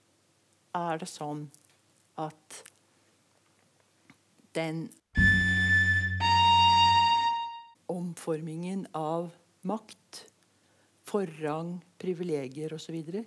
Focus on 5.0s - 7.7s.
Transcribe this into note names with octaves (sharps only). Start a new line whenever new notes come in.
F#2 A6
A#5